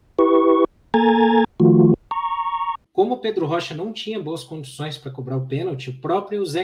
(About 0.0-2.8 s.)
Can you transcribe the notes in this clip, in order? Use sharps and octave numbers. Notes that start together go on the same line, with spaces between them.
E4 G4 B4 C#6
A#3 A4 G#5 A#5 G#6 A6
D#3 F3 A3 F4 F#4
A#5 C#6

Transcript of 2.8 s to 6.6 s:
Como o Pedro Rocha não tinha boas condições para cobrar o pênalti, o próprio Zé